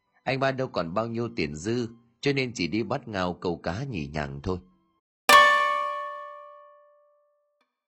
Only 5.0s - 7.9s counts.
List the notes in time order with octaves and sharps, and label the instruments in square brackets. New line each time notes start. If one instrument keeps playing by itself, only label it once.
[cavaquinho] D5 C#6